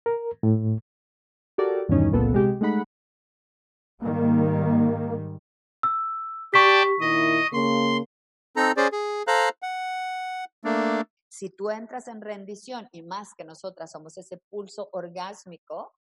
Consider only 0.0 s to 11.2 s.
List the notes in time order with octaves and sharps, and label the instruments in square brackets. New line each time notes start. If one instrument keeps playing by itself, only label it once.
[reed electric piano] A#4
A2
[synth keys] F#4 G4 A4 A#4 D5
E2 G2 B2 D#3 C#4 D#4
G1 C#2 A#2 B3 A4
C3 G#3 G4
G#3 A3 D#4 F#5 B5
[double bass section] G#2 D#3 G3 [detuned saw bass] A#3
[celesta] E6
[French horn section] G4 [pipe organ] D5 G5 A5 [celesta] C#6 B6
[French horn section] A#2 D#3 E4 [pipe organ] D#5
[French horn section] C#3 A#3 [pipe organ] C6
[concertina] C4 D#4 A4 A#5
C#4 G#4 C5 D5
G#4
A4 C5 F5 A#5 F#6
F#5
A3 A#3 D4